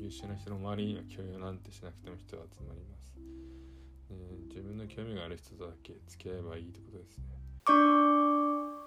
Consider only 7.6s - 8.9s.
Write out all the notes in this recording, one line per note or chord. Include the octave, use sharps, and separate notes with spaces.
D4 D5 C#6 D6